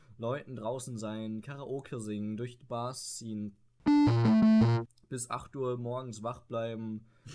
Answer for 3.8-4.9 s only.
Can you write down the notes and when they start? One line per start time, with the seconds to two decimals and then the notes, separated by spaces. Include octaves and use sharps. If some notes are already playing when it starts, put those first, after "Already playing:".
3.87 D4
4.07 A#2
4.25 A3
4.42 A3
4.61 A#2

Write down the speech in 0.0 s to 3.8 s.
Leuten draußen sein, Karaoke singen, durch die Bars ziehen,